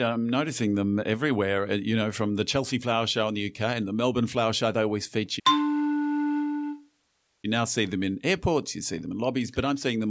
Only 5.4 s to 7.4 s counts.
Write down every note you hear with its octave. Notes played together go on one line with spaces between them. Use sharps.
D4 C6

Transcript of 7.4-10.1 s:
You now see them in airports, you see them in lobbies, but I'm seeing them